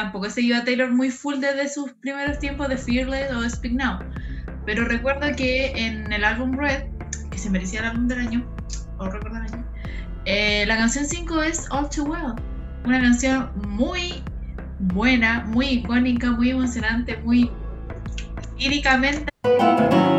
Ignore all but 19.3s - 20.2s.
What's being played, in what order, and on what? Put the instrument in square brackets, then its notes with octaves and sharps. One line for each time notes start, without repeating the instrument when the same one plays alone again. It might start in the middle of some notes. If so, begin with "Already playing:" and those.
[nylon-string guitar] B3 B4
B3 E4 F4 F#5 G5
D#2 C3 E3
D#3 F#3 C#4 D#4 E4 F#4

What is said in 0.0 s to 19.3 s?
tampoco he seguido a Taylor muy full desde sus primeros tiempos de Fearless o de Speak Now. Pero recuerdo que en el álbum Red, que se merecía el álbum del año, eh, la canción 5 es All Too Well. Una canción muy buena, muy icónica, muy emocionante, muy líricamente